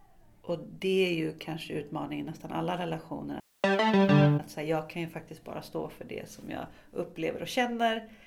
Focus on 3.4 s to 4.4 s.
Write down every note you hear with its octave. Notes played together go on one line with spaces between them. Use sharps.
G3
A3
G3
D3 G3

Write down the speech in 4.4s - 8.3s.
Att säga, jag kan ju faktiskt bara stå för det som jag upplever och känner.